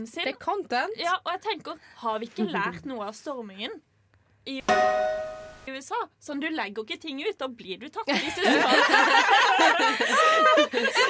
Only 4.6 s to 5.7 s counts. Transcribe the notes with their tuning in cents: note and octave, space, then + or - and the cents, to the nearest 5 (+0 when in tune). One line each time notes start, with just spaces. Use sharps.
D#5 +10 F#5 +0